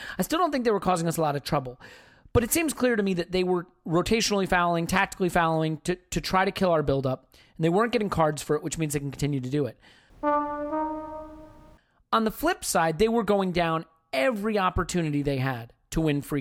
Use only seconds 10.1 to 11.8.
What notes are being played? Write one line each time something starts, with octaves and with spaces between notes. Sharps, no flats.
D4
D#4